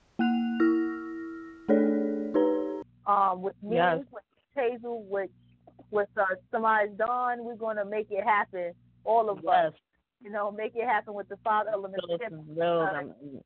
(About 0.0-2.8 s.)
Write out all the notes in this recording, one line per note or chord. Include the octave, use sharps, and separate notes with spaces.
A#3 F#5 F#6 F7
E4 E6 F6 A#6
A3 D4 G#4 A4 C#5 D5
D#4 G4 B4 C#5 A#5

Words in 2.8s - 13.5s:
um, with me, Yes. with Hazel, with with uh, Samaj Dawn. We're going to make it happen. All of Yes. us, you know, make it happen with the five elements So of hip thrilled. uh,